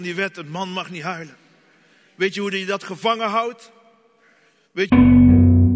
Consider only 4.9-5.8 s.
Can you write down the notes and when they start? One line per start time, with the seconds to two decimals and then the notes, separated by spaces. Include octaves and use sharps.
4.92 F#1 B3
5.28 F#2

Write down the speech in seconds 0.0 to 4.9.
die wet, een man mag niet huilen. Weet je hoe je dat gevangen houdt? Weet